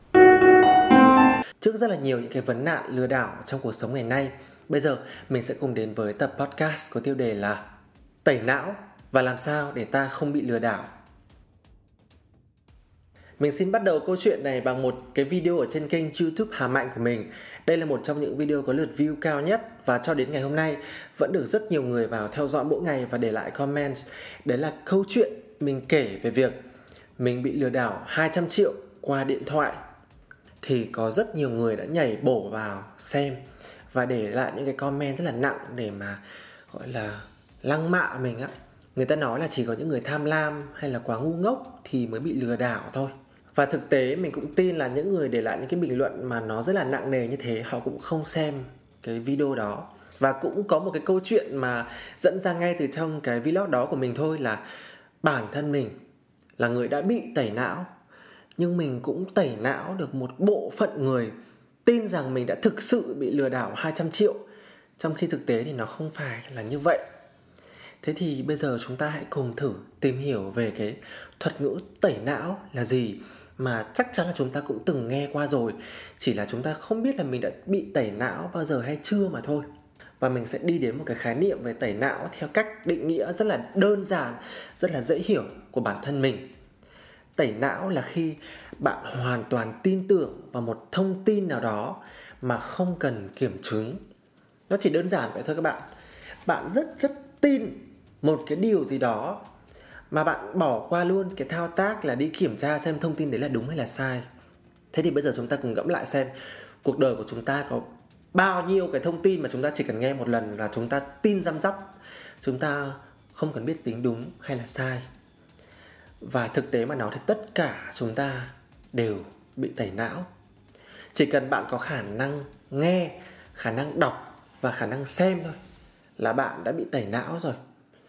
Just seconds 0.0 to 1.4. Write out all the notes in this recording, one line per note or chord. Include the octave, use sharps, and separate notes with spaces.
F#4
F#4
F#5
C4
A5